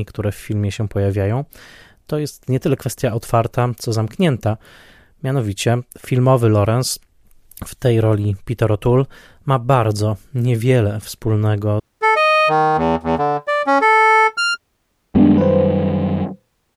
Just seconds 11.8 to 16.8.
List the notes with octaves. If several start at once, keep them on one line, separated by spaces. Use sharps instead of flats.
A4
D#5
D#3
E2
E2
D3
D5
C#4
A4
F6
F#2 D#3 G3 G#3 B3 D4
B4 C5